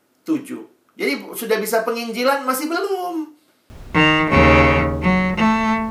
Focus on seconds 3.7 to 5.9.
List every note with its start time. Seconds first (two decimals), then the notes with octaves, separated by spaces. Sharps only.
3.94 D#3
4.31 D#2 C#3
5.02 F#3
5.36 A3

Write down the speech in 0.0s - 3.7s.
7. Jadi sudah bisa penginjilan masih belum.